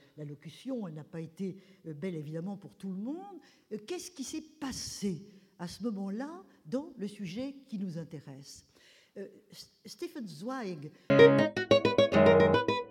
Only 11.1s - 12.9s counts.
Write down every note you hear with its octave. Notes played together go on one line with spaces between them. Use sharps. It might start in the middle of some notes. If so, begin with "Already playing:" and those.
Already playing: C#3 G#3 C#4
A#4
D#4
F#4
C#5
B4
C#5
F#2 D#3 G#3 C#5
A#4
A#4
B4
B4